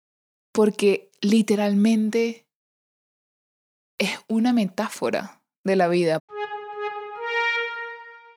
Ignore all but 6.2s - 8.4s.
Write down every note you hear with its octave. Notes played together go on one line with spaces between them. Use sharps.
G#4
G#4
A#4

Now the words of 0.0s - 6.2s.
porque literalmente es una metáfora de la vida.